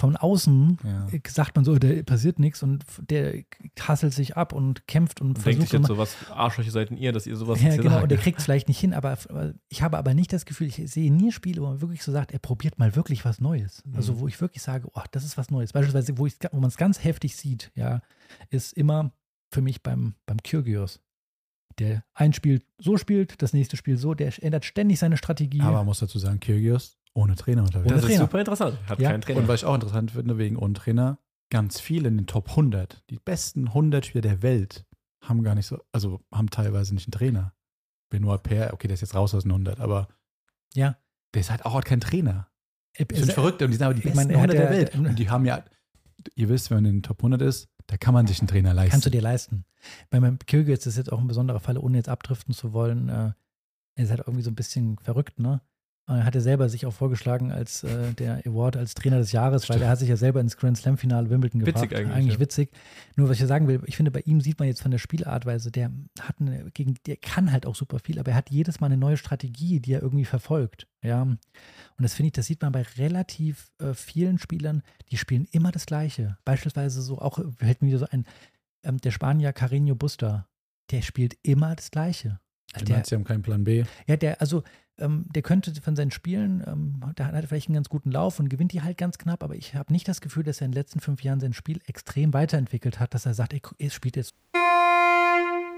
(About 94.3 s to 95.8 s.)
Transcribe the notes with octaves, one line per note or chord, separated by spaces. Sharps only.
F4